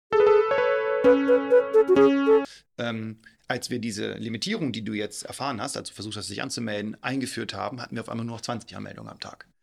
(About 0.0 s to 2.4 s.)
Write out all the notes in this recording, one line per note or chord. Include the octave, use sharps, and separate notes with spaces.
G#4 A4
B4
A4
C#5
B4
C#4 B4
B4
B4
A4
F#4
C#4 G#4
A4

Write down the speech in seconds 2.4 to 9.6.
Ähm, als wir diese Limitierung, die du jetzt erfahren hast, als du versucht hast, dich anzumelden, eingeführt haben, hatten wir auf einmal nur noch 20 Anmeldungen am Tag.